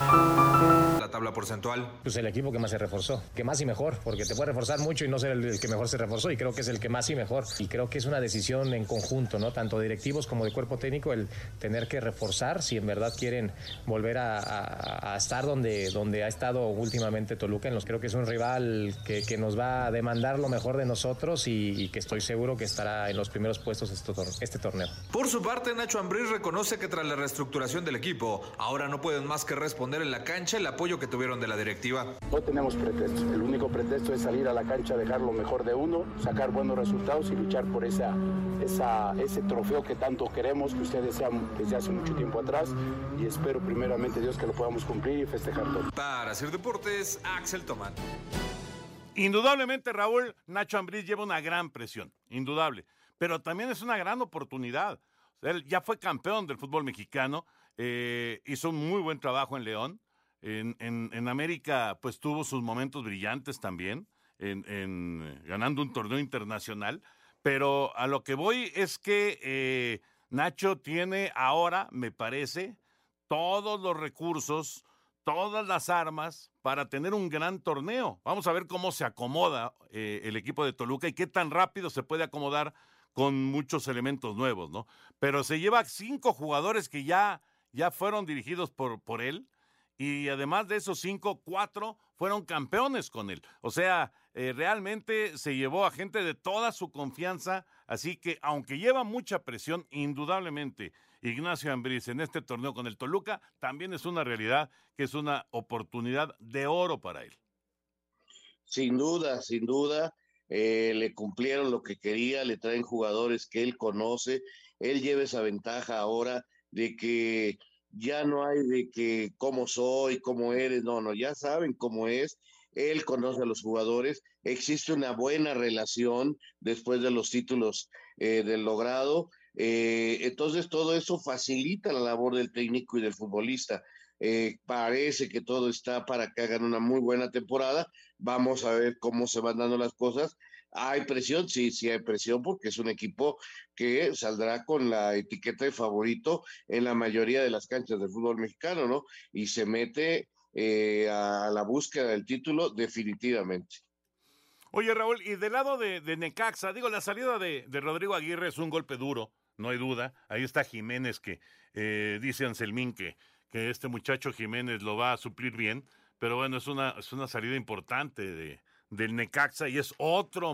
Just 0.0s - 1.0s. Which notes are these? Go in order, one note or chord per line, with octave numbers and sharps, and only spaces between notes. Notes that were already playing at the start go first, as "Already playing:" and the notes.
Already playing: C#3 E6
D6
E3 E6
C#3 D6
E6
E3
E6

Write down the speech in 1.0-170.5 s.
la tabla porcentual. Pues el equipo que más se reforzó, que más y mejor, porque te puede reforzar mucho y no ser el, que mejor se reforzó y creo que es el que más y mejor. Y creo que es una decisión en conjunto, ¿no? Tanto directivos como de cuerpo técnico el tener que reforzar si en verdad quieren volver a a, estar donde, donde ha estado últimamente Toluca. En los, creo que es un rival que, que nos va a demandar lo mejor de nosotros y, que estoy seguro que estará en los primeros puestos este, este torneo. Por su parte, Nacho Ambriz reconoce que tras la reestructuración del equipo, ahora no pueden más que responder en la cancha el apoyo que tuvieron de la directiva. No tenemos pretexto. El único pretexto es salir a la cancha, dejar lo mejor de uno, sacar buenos resultados y luchar por esa, esa, ese trofeo que tanto queremos, que ustedes desean desde hace mucho tiempo atrás. Y espero primeramente Dios que lo podamos cumplir y festejarlo. Para hacer deportes, Axel Tomán. Indudablemente, Raúl, Nacho Ambriz lleva una gran presión, indudable, pero también es una gran oportunidad. Él ya fue campeón del fútbol mexicano, eh, hizo un muy buen trabajo en León. En, en, América, pues tuvo sus momentos brillantes también, en, en, ganando un torneo internacional. Pero a lo que voy es que eh, Nacho tiene ahora, me parece, todos los recursos todas las armas para tener un gran torneo. Vamos a ver cómo se acomoda eh, el equipo de Toluca y qué tan rápido se puede acomodar con muchos elementos nuevos, ¿no? Pero se lleva cinco jugadores que ya, ya fueron dirigidos por, por él y además de esos cinco, cuatro fueron campeones con él. O sea, eh, realmente se llevó a gente de toda su confianza, así que aunque lleva mucha presión, indudablemente Ignacio Ambriz en este torneo con el Toluca también es una realidad que es una oportunidad de oro para él. Sin duda, sin duda. Eh, le cumplieron lo que quería, le traen jugadores que él conoce, él lleva esa ventaja ahora de que ya no hay de que cómo soy, cómo eres, no, no, ya saben cómo es, él conoce a los jugadores, existe una buena relación después de los títulos eh, del logrado, eh, entonces todo eso facilita la labor del técnico y del futbolista. Eh, parece que todo está para que hagan una muy buena temporada, vamos a ver cómo se van dando las cosas ¿Hay presión? Sí, sí hay presión porque es un equipo que saldrá con la etiqueta de favorito en la mayoría de las canchas del fútbol mexicano, ¿no? Y se mete eh, a la búsqueda del título definitivamente. Oye, Raúl, y del lado de, Necaxa, digo, la salida de, Rodrigo Aguirre es un golpe duro, no hay duda. Ahí está Jiménez que eh, dice Anselmín que, que este muchacho Jiménez lo va a suplir bien, pero bueno, es una, es una salida importante de, del Necaxa y es otro